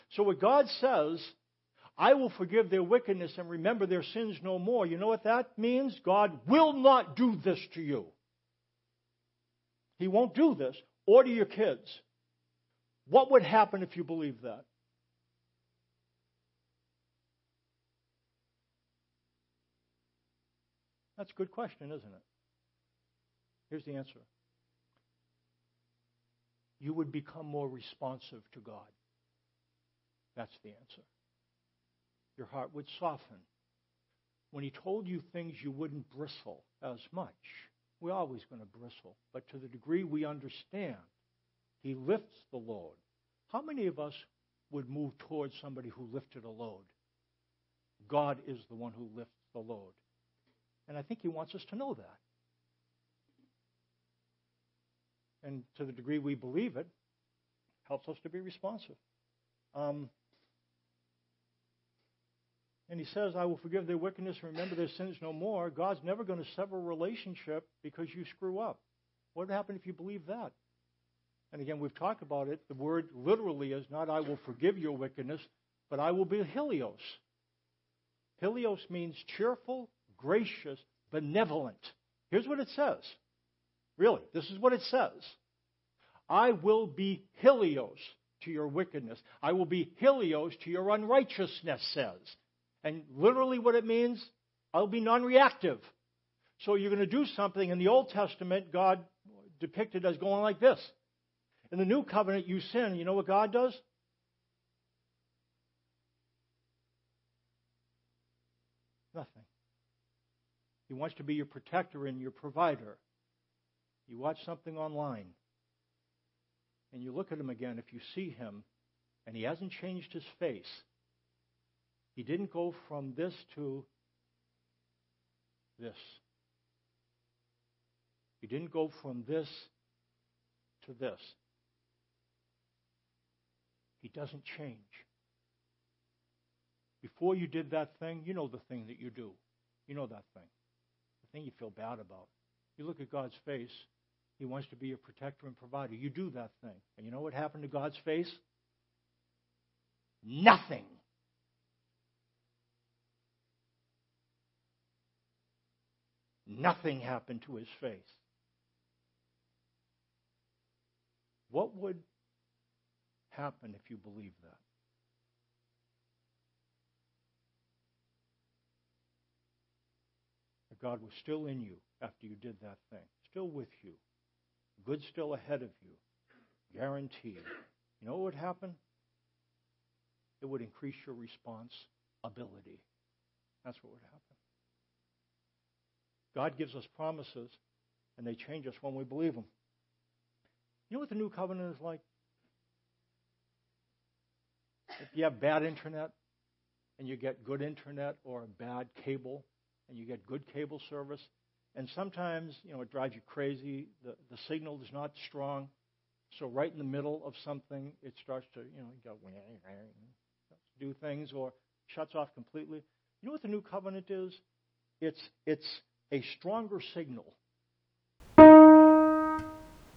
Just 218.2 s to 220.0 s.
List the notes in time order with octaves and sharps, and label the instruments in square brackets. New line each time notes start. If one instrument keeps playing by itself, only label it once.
[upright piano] D#4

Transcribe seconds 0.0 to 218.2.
So what God says, I will forgive their wickedness and remember their sins no more. You know what that means? God will not do this to you. He won't do this or to your kids. What would happen if you believe that? That's a good question, isn't it? Here's the answer you would become more responsive to God. That's the answer. Your heart would soften. When He told you things, you wouldn't bristle as much. We're always going to bristle, but to the degree we understand, He lifts the load. How many of us would move towards somebody who lifted a load? God is the one who lifts the load. And I think He wants us to know that. And to the degree we believe it, helps us to be responsive. Um, and he says, I will forgive their wickedness and remember their sins no more. God's never going to sever a relationship because you screw up. What would happen if you believe that? And again, we've talked about it. The word literally is not I will forgive your wickedness, but I will be Helios. Helios means cheerful, gracious, benevolent. Here's what it says. Really, this is what it says. I will be Helios to your wickedness. I will be Helios to your unrighteousness, says. And literally what it means, I'll be non reactive. So you're going to do something. In the Old Testament, God depicted as going like this. In the New Covenant, you sin. You know what God does? Nothing. He wants to be your protector and your provider. You watch something online, and you look at him again, if you see him, and he hasn't changed his face, he didn't go from this to this. He didn't go from this to this. He doesn't change. Before you did that thing, you know the thing that you do. You know that thing. The thing you feel bad about. You look at God's face, he wants to be your protector and provider. You do that thing. And you know what happened to God's face? Nothing. Nothing happened to his face. What would happen if you believe that? That God was still in you after you did that thing, still with you. Good still ahead of you. Guaranteed. You know what would happen? It would increase your response ability. That's what would happen. God gives us promises, and they change us when we believe them. You know what the new covenant is like? If you have bad internet and you get good internet or bad cable and you get good cable service, and sometimes, you know, it drives you crazy. The, the signal is not strong. So right in the middle of something, it starts to, you know, go, do things or shuts off completely. You know what the new covenant is? It's, it's a stronger signal.